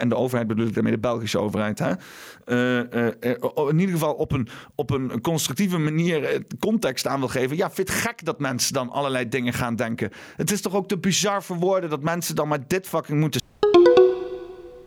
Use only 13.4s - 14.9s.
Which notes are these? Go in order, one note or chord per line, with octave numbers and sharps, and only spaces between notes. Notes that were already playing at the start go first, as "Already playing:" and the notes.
G#4
F4
B4
F#4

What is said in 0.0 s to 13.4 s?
En de overheid bedoel ik daarmee de Belgische overheid. Hè? Uh, uh, in ieder geval op een, op een constructieve manier context aan wil geven. Ja, vind gek dat mensen dan allerlei dingen gaan denken. Het is toch ook te bizar voor woorden dat mensen dan maar dit fucking moeten